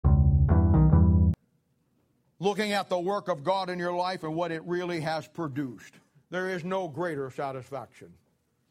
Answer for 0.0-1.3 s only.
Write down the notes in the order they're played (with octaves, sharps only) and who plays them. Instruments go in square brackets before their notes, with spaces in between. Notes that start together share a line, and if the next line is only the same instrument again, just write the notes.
[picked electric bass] E1 C#2
E2 G2 E3
B1 D#3
E2 G2 E3 G3